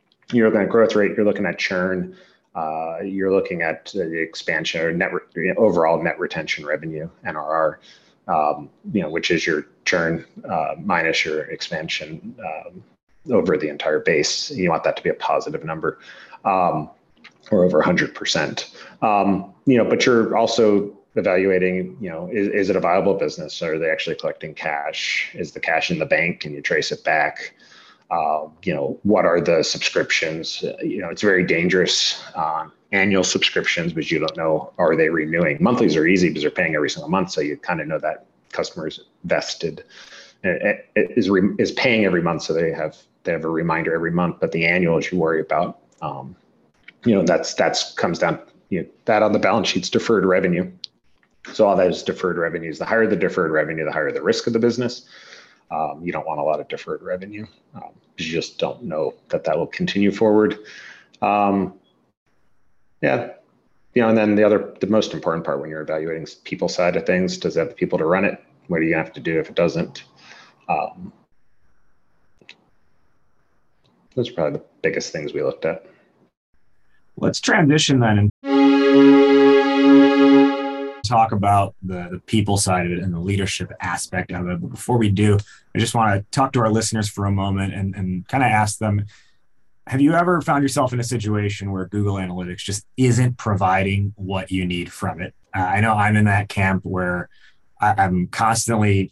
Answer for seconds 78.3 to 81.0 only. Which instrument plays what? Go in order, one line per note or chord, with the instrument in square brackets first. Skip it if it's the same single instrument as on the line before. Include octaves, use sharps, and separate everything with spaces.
[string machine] C#4 G#4